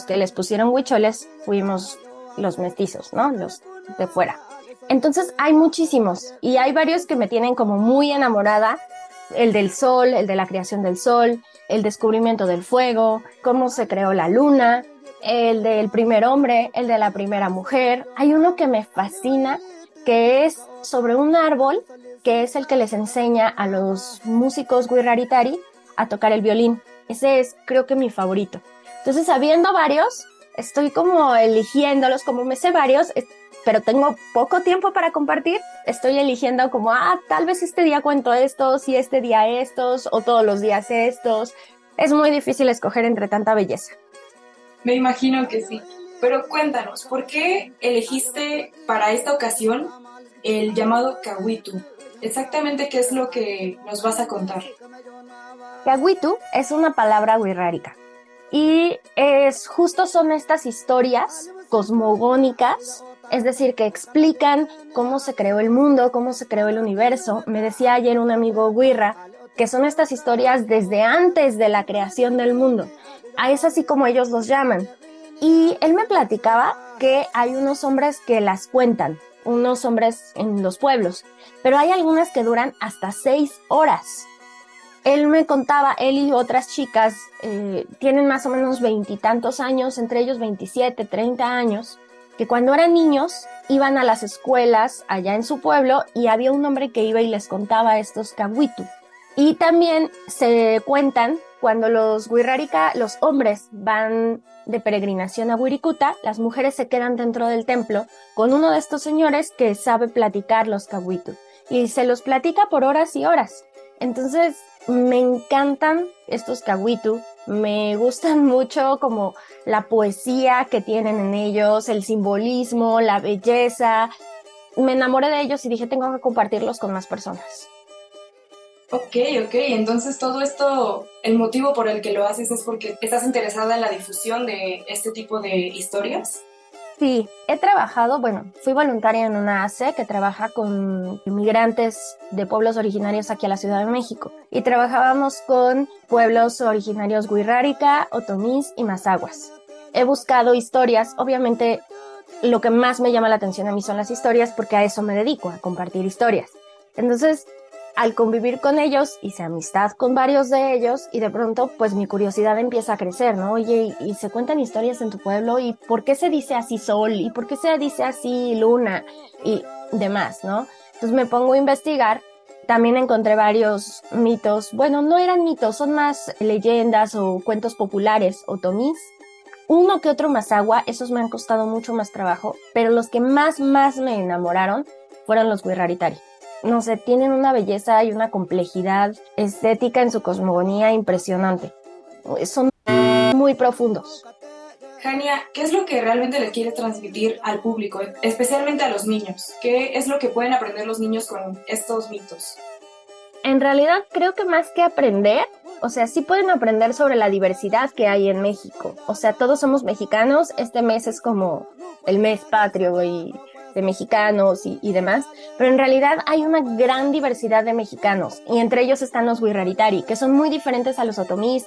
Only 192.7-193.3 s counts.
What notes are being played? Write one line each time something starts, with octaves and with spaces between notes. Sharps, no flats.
B2 A3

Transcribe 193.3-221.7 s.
muy profundos. Jania, ¿qué es lo que realmente le quiere transmitir al público, especialmente a los niños? ¿Qué es lo que pueden aprender los niños con estos mitos? En realidad creo que más que aprender, o sea, sí pueden aprender sobre la diversidad que hay en México. O sea, todos somos mexicanos, este mes es como el mes patrio y de mexicanos y, demás, pero en realidad hay una gran diversidad de mexicanos y entre ellos están los Wirraritari, que son muy diferentes a los otomís,